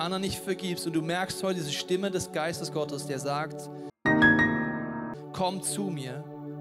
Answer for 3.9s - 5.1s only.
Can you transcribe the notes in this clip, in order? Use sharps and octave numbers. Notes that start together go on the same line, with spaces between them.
C3 D#3 A#3 D#4 A#6
G#6
A#6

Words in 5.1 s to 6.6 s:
komm zu mir,